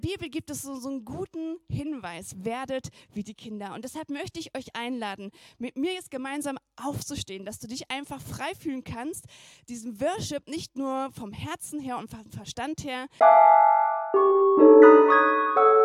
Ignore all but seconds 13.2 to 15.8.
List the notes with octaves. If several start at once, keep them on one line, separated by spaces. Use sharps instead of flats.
E5 F5 G#5 A5 D6 F#6
G4 C#6
D4 D#4 A4 C#5
A#5 B5 D#6 F#6 A6 B6
C#6 D#6 G#6
A4 C#5 F#5 E6